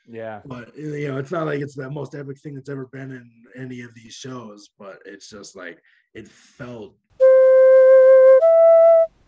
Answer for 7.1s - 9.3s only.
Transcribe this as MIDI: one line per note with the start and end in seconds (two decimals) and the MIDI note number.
7.20 8.38 72
8.41 9.02 76